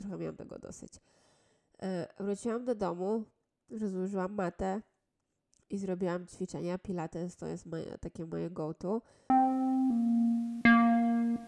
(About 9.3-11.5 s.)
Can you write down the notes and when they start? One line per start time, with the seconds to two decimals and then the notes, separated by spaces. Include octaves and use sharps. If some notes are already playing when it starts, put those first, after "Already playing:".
Already playing: C4
9.90 A#3
10.65 A#3